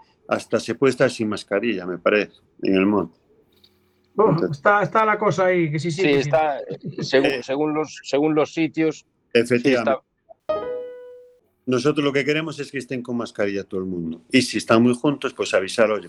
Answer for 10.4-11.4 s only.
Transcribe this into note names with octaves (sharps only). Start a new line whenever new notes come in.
D#5
G#4
B4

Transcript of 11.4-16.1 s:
Nosotros lo que queremos es que estén con mascarilla todo el mundo. Y si están muy juntos, pues avisar, oye,